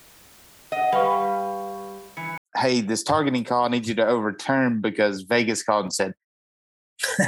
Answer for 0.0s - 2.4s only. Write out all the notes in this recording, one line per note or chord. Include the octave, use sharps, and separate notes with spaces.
D#5 F#5
G3 B4 F5 C#6
E3 C#7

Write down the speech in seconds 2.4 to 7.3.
hey, this targeting call I need you to overturn because Vegas called and said,